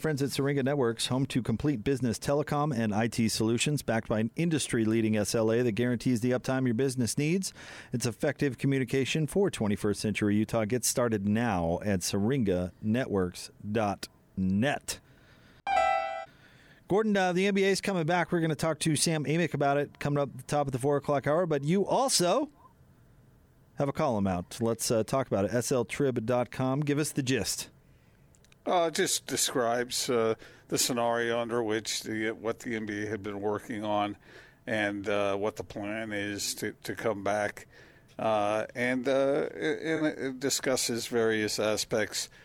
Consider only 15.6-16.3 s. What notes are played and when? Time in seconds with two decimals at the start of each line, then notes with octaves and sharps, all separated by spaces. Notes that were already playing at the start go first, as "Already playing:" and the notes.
15.67 G5
15.72 F#5
15.76 E5